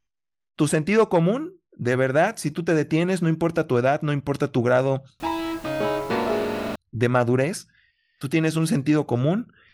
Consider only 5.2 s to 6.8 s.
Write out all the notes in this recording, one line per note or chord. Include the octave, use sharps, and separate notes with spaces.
E4 G#5 A#5 B5
C#3 D#4
C#4 E4 G#4
G#2 A#3 D4 F4 F#4 B4 A5
G#4 E5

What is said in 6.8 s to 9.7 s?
de madurez, tú tienes un sentido común